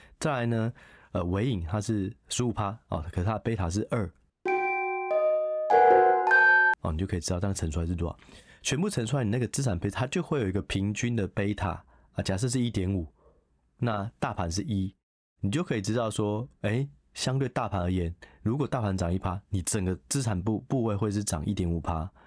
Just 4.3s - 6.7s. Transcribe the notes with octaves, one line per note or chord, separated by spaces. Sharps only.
F#4 G5 D7
D#5
A#4 B4 F#5 G#5
F#4 C5
A5 G6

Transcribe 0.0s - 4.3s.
再来呢，呃，纬颖它是十五趴哦，可是它的贝塔是二。